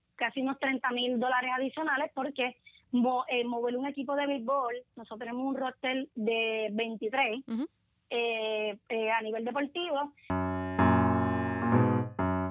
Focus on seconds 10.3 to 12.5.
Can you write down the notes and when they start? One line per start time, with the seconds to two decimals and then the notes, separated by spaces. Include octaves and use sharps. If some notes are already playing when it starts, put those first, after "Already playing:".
Already playing: F#2
10.79 F#2 A#2
11.62 A#2
11.72 G#2 B2
12.19 F#2